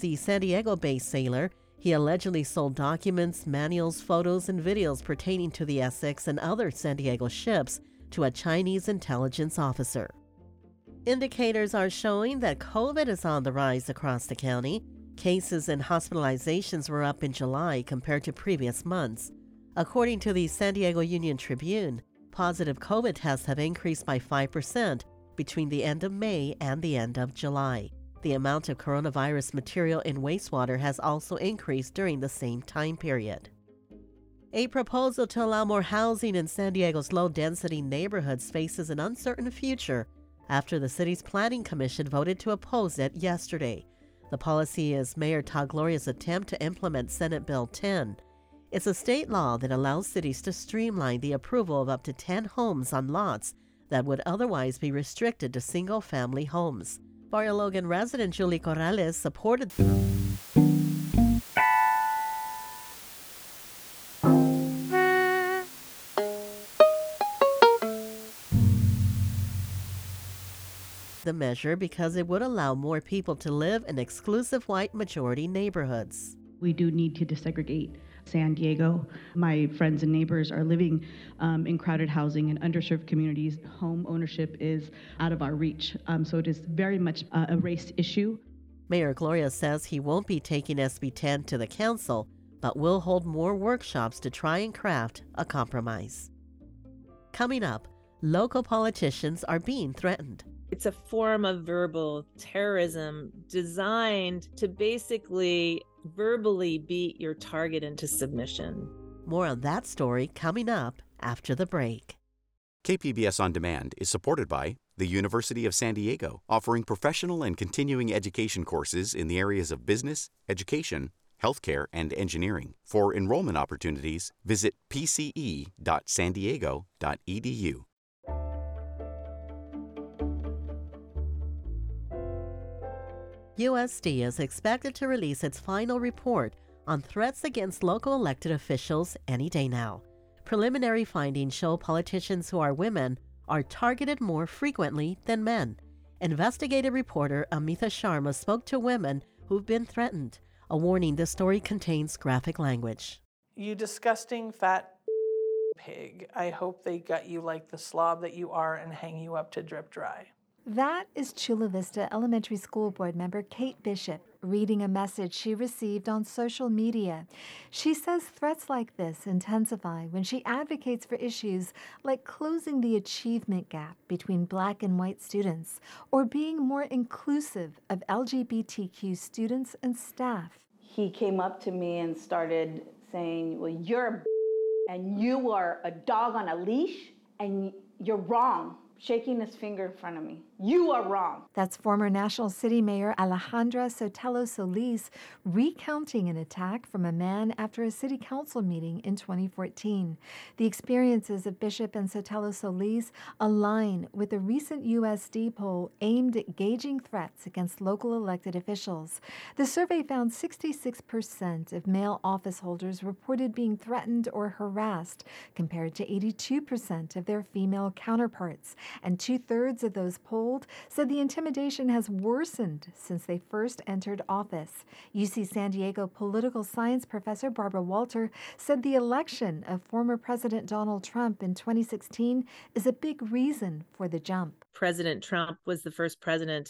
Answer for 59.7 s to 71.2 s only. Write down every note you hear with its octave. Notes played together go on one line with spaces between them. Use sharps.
A#1 G2
D#3 F#3 B3 D4
G1 A#3
F#5 A5 B5
D#3 F3 C4
F#4
G#3
D#5
G#5
C#5
A#4
A3
F#1 G2 A#2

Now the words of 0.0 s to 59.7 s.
the San Diego based sailor. He allegedly sold documents, manuals, photos, and videos pertaining to the Essex and other San Diego ships to a Chinese intelligence officer. Indicators are showing that COVID is on the rise across the county. Cases and hospitalizations were up in July compared to previous months. According to the San Diego Union Tribune, positive COVID tests have increased by 5% between the end of May and the end of July. The amount of coronavirus material in wastewater has also increased during the same time period. A proposal to allow more housing in San Diego's low density neighborhoods faces an uncertain future after the city's planning commission voted to oppose it yesterday. The policy is Mayor Todd Gloria's attempt to implement Senate Bill 10. It's a state law that allows cities to streamline the approval of up to 10 homes on lots that would otherwise be restricted to single family homes. Barrio Logan resident Julie Corrales supported